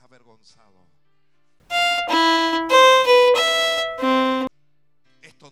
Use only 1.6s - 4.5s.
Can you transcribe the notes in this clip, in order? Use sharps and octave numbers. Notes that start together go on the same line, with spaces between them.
F5
E4
C5
B4
E5
C4